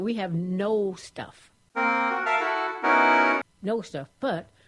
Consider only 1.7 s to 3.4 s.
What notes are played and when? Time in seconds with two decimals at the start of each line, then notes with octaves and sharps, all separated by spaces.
1.76 A#3 C4 A#4
2.11 F#4
2.26 A#4 E5 F5 A5 F6
2.40 E4 F#4 A4
2.83 B3 C#4 D#4 E4 F#4 A#4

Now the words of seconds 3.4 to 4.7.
no stuff. But